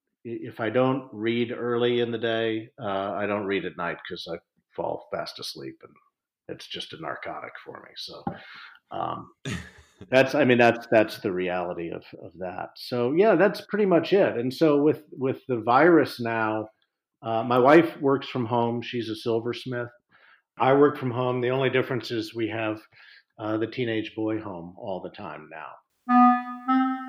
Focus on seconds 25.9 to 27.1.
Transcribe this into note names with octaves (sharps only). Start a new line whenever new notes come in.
B3
C4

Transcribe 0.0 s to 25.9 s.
if I don't read early in the day, I don't read at night because I fall fast asleep and it's just a narcotic for me. So um, that's I mean that's that's the reality of of that. So yeah, that's pretty much it. And so with with the virus now, uh, my wife works from home. She's a silversmith. I work from home. The only difference is we have uh, the teenage boy home all the time now.